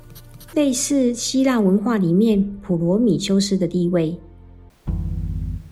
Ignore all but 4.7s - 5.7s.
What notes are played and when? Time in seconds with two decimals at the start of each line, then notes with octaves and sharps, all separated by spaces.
4.87 G1 E2